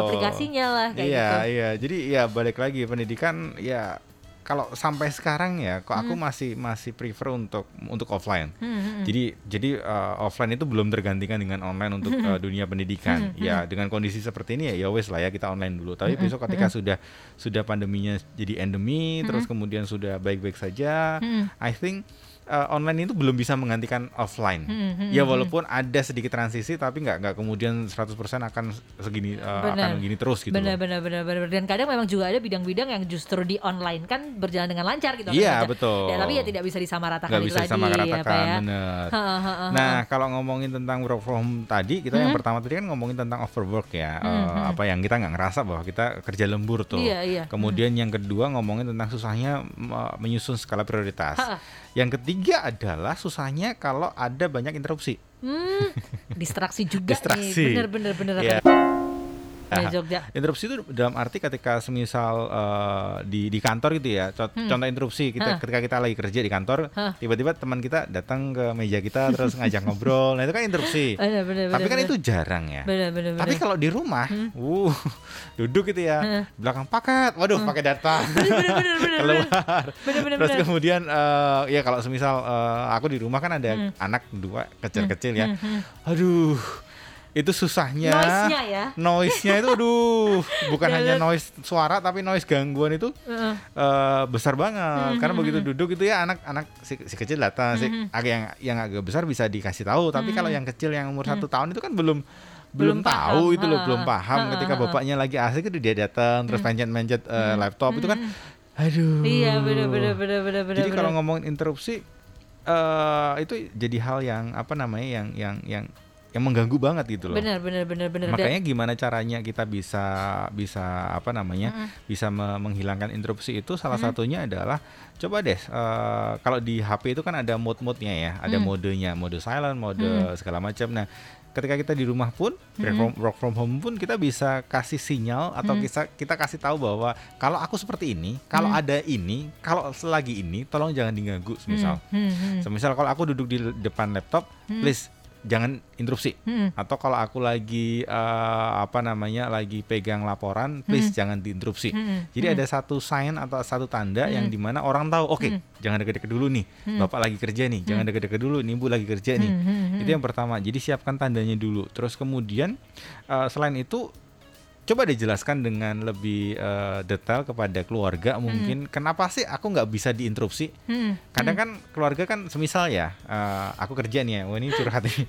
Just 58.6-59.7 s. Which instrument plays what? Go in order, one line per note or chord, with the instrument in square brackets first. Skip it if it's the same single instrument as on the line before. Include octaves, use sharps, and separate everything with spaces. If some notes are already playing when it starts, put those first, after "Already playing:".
[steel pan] C#4 F4 D#5 E5 F#5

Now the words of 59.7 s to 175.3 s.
Akademi Jogja. Interupsi itu dalam arti ketika semisal eh, di di kantor gitu ya. Co- Contoh interupsi kita Hmm. Hah. ketika kita lagi kerja di kantor, tiba-tiba teman kita datang ke meja kita terus ngajak ngobrol. Nah, itu kan interupsi. Bener bener Tapi bener, kan bener. itu jarang ya. bener bener Tapi bener. kalau di rumah, uh, duduk gitu ya, Hmm. belakang paket, waduh pakai data, bener bener bener bener. keluar. Bener bener Terus bener. kemudian eh, ya kalau semisal eh, aku di rumah kan ada Hmm. anak dua kecil-kecil ya, aduh itu susahnya. Noise-nya ya. Noise-nya itu aduh, bukan hanya noise suara tapi noise gangguan itu Heeh. eh, besar banget. Karena begitu duduk itu ya anak-anak si, si kecil datang, si agak yang yang agak besar bisa dikasih tahu. Tapi kalau yang kecil yang umur satu tahun itu kan belum belum. Belum tahu paham. itu loh, belum paham. ah, Ketika bapaknya lagi asik itu dia datang terus pencet-pencet eh, laptop itu kan, aduh. Iya bener bener bener bener. Jadi kalau ngomongin interupsi eh itu jadi hal yang apa namanya yang yang yang yang mengganggu banget gitu loh. bener bener bener. Dan- Makanya gimana caranya kita bisa bisa apa namanya bisa me- menghilangkan interupsi itu salah satunya adalah coba deh eh, kalau di HP itu kan ada mode-modenya ya, ada Mm. modenya, mode silent, mode segala macam. Nah, ketika kita di rumah pun work from, work from home pun kita bisa kasih sinyal atau kita kita kasih tahu bahwa kalau aku seperti ini, kalau ada ini, kalau selagi ini tolong jangan diganggu semisal. Hmm, hmm, Semisal kalau aku duduk di depan laptop, please jangan interupsi. hmm. Atau kalau aku lagi eh, apa namanya lagi pegang laporan, please jangan diinterupsi. Hmm. Jadi ada satu sign atau satu tanda yang di mana orang tahu, oke, jangan deket-deket dulu nih, bapak lagi kerja nih, jangan deket-deket dulu, nih ibu lagi kerja nih. Hmm, Itu yang pertama. Jadi siapkan tandanya dulu. Terus kemudian eh, selain itu coba dijelaskan dengan lebih eh, detail kepada keluarga mungkin. Kenapa sih aku nggak bisa diinterupsi? Hmm. kadang kan keluarga kan semisal ya eh, aku kerja nih ya wah ini curhat nih